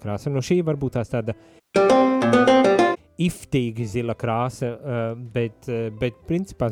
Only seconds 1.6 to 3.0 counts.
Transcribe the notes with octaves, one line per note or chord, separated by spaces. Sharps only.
G3
C4
A#2
B3
C4
G3
F4